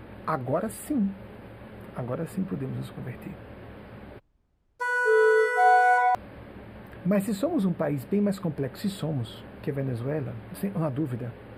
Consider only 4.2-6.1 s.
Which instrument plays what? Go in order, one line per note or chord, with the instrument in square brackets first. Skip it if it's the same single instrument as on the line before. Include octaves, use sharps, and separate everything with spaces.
[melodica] B4
[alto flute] A4
F#5